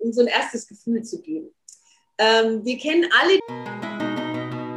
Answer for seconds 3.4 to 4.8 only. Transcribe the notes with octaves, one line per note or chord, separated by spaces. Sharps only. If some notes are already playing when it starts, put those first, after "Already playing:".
Already playing: A#4
B2
G#3
G#3 E4
B2 D#4
B2 D#4
B2
B2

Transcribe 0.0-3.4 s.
um so ein erstes Gefühl zu geben. Ähm, wir kennen alle